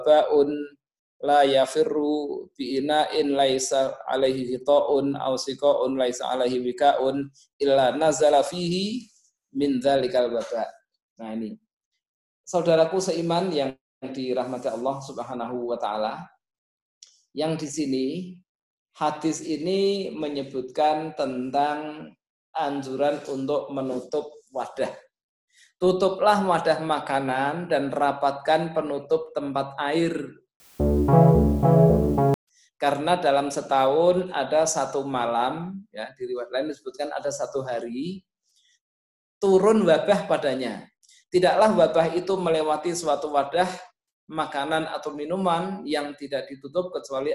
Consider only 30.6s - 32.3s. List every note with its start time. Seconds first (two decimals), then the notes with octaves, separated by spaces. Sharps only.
30.79 D2
31.08 C#3 E3
31.34 D2
31.62 C#3 E3
31.89 D2
32.18 C#3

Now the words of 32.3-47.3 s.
Karena dalam setahun ada satu malam, ya di riwayat lain disebutkan ada satu hari, turun wabah padanya. Tidaklah wabah itu melewati suatu wadah makanan atau minuman yang tidak ditutup kecuali